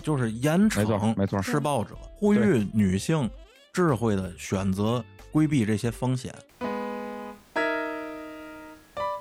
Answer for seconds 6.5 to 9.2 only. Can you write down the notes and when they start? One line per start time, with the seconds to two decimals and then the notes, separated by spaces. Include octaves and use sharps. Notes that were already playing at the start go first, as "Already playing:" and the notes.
6.61 G#3 B3
7.56 D#4 A#4 E5 G#6
8.97 D5 B5